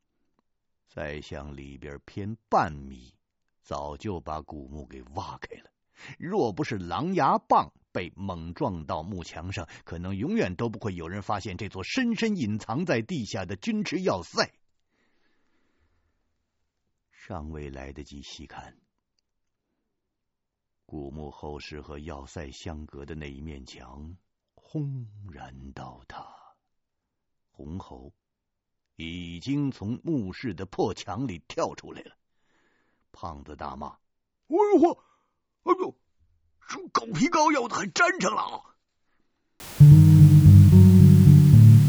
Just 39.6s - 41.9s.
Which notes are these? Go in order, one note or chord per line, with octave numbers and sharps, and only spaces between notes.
D3
G2 D#3
D3
G2
G2 F#3
D3
D3
A2